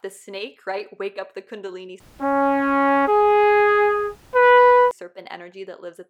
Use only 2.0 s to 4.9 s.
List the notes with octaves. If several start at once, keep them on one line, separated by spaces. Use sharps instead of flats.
C#4
G#4
B4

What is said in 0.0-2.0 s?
the snake, right? Wake up the Kundalini